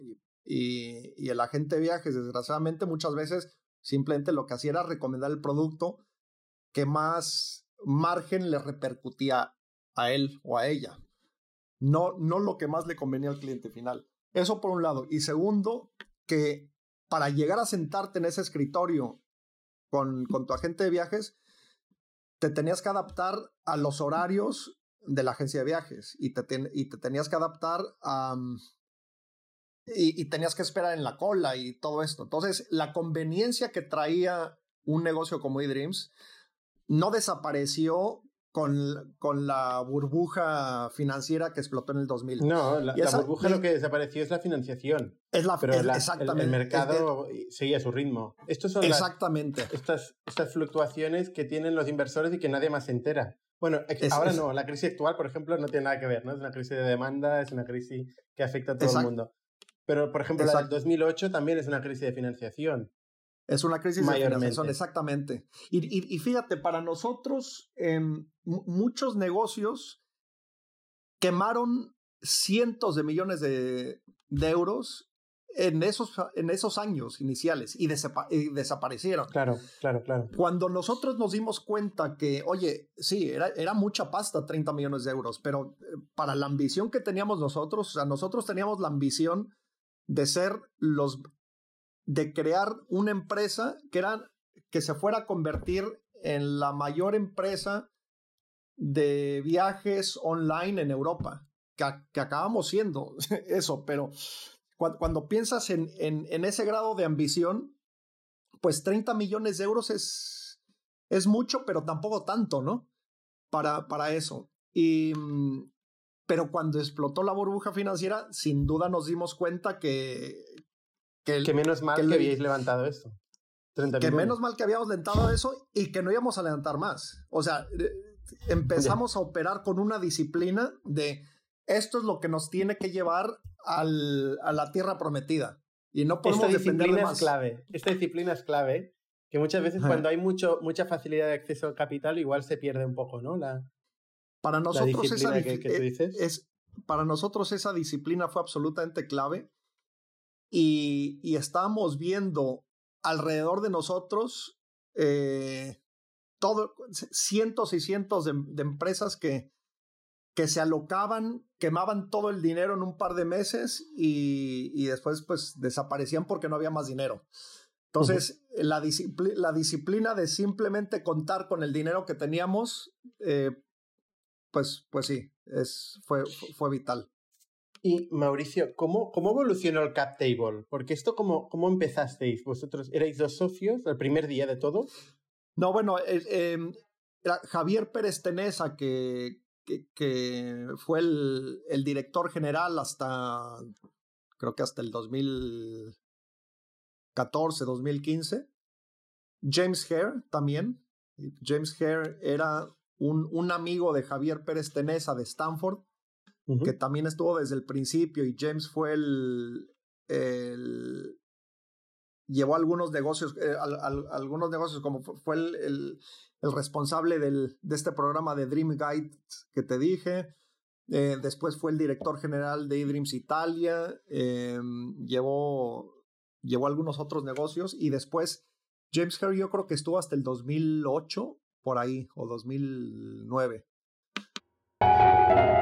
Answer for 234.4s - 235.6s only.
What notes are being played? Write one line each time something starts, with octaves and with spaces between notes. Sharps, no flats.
F#5 G#5
F#5 G#5
E5
D#5 F5